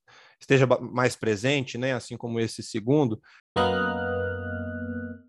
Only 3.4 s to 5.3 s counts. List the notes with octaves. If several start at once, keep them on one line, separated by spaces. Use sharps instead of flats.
F#2 A#3 B3 D#5 F6 F#6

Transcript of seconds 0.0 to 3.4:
esteja mais presente, né, assim como esse segundo,